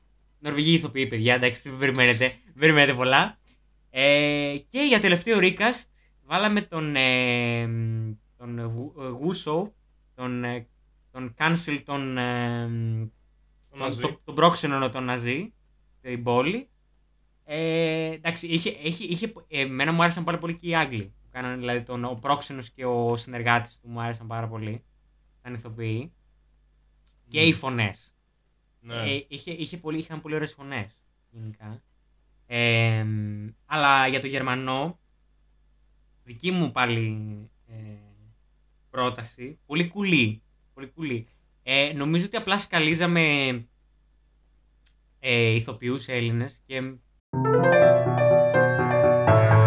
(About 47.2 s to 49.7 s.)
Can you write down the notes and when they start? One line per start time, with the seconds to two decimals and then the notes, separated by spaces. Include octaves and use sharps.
47.33 C3
47.45 A4
47.53 B4
47.58 F3
47.63 C5
47.72 D5
47.82 B2 E5
48.06 B2
48.18 D5
48.31 B2
48.54 B2 C5
48.78 B2
48.91 D5
49.03 B2
49.27 A2 E5
49.51 A2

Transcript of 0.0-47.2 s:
Νορβηγοί ηθοποιοί, παιδιά, εντάξει, μην περιμένετε, μην περιμένετε πολλά. Ε, και για τελευταίο recast βάλαμε τον, ε, τον Γου- ε, Γούσο, τον, ε, τον cancel τον, ε, Το τον, μαζί. το, τον πρόξενο τον Ναζί στην πόλη. Ε, εντάξει, είχε, είχε, είχε, εμένα μου άρεσαν πάρα πολύ και οι Άγγλοι. Που κάνανε, δηλαδή τον, ο πρόξενος και ο συνεργάτης του μου άρεσαν πάρα πολύ. Σαν ηθοποιοί. Και οι φωνές. Ναι. Ε, είχε, είχε πολύ, είχαν πολύ ωραίες φωνές, γενικά. Ε, αλλά για το Γερμανό, δική μου πάλι ε, πρόταση, πολύ κουλή. Πολύ κουλή. Ε, νομίζω ότι απλά σκαλίζαμε ε, ηθοποιούς Έλληνες και